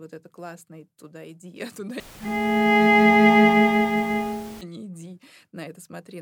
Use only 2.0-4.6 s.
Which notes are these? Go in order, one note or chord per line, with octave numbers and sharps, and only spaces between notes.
A3 G#4